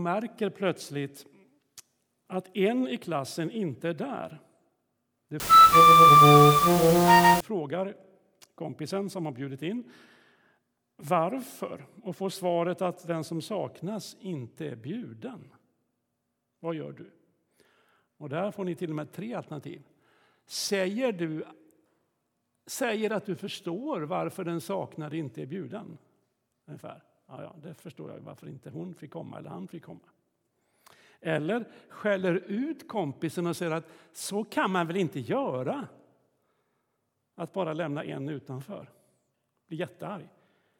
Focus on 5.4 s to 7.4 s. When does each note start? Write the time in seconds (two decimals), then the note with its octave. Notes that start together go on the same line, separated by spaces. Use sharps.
5.50 E6
5.72 E3 D6
5.84 E3
5.95 E3
6.06 D3
6.17 D3
6.63 F3
6.76 E3
6.89 F3
7.08 A#5
7.23 A#5